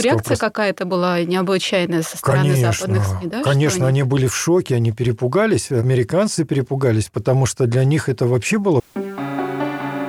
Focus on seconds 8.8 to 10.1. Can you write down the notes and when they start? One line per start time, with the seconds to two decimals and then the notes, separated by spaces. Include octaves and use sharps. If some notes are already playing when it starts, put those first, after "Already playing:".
8.96 G3
9.18 C#3
9.38 F#4
9.60 D4
9.80 C#3